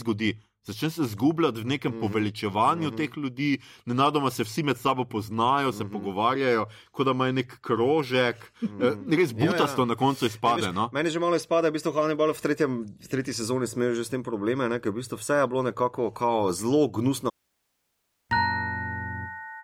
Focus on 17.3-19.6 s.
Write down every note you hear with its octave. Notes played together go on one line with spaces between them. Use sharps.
F#2 A#2 A5 A#5 F#6 A#6